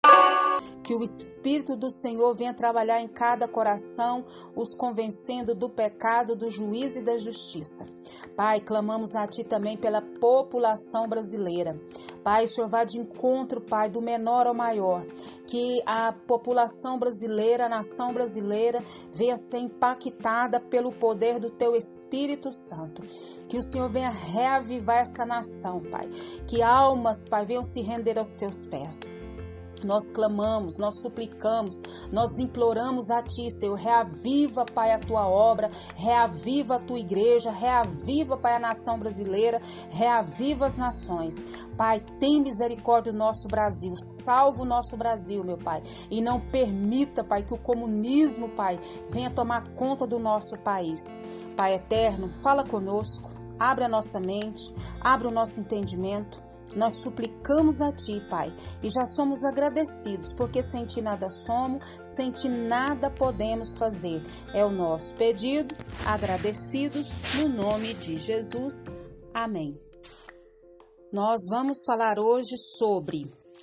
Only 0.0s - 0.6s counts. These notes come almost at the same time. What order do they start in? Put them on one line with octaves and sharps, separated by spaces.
D4 C#5 F#4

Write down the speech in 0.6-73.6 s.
Que o Espírito do Senhor venha trabalhar em cada coração, os convencendo do pecado, do juízo e da justiça. Pai, clamamos a Ti também pela população brasileira. Pai, o Senhor vá de encontro, Pai, do menor ao maior. Que a população brasileira, a nação brasileira, venha ser impactada pelo poder do Teu Espírito Santo. Que o Senhor venha reavivar essa nação, Pai. Que almas, Pai, venham se render aos Teus pés. Nós clamamos, nós suplicamos, nós imploramos a Ti, Senhor. Reaviva, Pai, a Tua obra, reaviva a Tua igreja, reaviva, Pai, a nação brasileira, reaviva as nações. Pai, tem misericórdia do nosso Brasil, salva o nosso Brasil, meu Pai, e não permita, Pai, que o comunismo, Pai, venha tomar conta do nosso país. Pai eterno, fala conosco, abre a nossa mente, abre o nosso entendimento. Nós suplicamos a Ti, Pai, e já somos agradecidos, porque sem Ti nada somos, sem Ti nada podemos fazer. É o nosso pedido, agradecidos, no nome de Jesus. Amém. Nós vamos falar hoje sobre